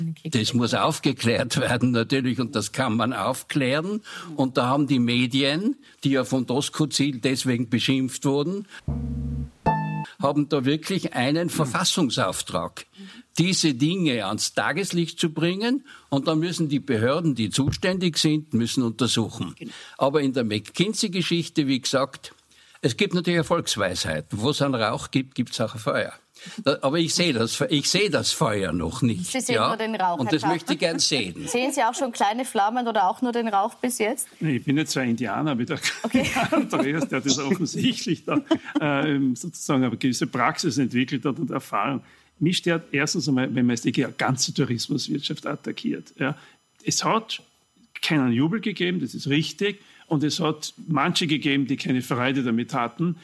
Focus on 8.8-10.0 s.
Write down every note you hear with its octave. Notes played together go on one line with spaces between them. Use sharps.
C#2 A#3 B3
D#3 G#3 C4 A5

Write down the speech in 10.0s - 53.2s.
haben da wirklich einen Verfassungsauftrag, diese Dinge ans Tageslicht zu bringen. Und dann müssen die Behörden, die zuständig sind, müssen untersuchen. Genau. Aber in der McKinsey-Geschichte, wie gesagt, es gibt natürlich eine Volksweisheit. Wo es einen Rauch gibt, gibt es auch ein Feuer. Aber ich sehe das, ich sehe das Feuer noch nicht. Sie sehen ja? nur den Rauch. Und das möchte ich gern sehen. Sehen Sie auch schon kleine Flammen oder auch nur den Rauch bis jetzt? Nee, ich bin jetzt zwar Indianer wie der okay. Andreas, der das offensichtlich da äh, sozusagen eine gewisse Praxis entwickelt hat und Erfahrung. Mich stört erstens einmal, wenn man jetzt die ganze Tourismuswirtschaft attackiert. Ja. Es hat keinen Jubel gegeben, das ist richtig. Und es hat manche gegeben, die keine Freude damit hatten.